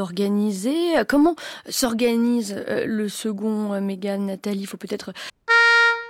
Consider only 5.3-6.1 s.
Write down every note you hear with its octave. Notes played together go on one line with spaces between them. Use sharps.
A#4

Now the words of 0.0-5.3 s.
organisée. Comment s'organise euh, le second euh, Mégane Nathalie Il faut peut-être